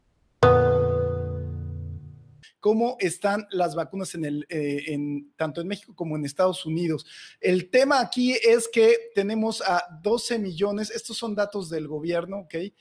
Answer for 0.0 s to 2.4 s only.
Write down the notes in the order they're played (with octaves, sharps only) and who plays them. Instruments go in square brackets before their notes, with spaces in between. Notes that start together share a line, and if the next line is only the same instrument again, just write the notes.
[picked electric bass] F2 A#2 D3 [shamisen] B3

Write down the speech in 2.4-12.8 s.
cómo están las vacunas en el, eh, en, tanto en México como en Estados Unidos. El tema aquí es que tenemos a 12 millones, estos son datos del gobierno, ¿ok?